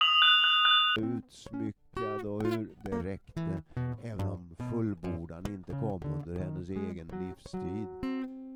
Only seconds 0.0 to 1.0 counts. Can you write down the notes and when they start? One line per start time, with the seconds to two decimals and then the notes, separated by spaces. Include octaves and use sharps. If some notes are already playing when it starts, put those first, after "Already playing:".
0.01 D#6 F7
0.22 F#6
0.44 F#6
0.65 F#6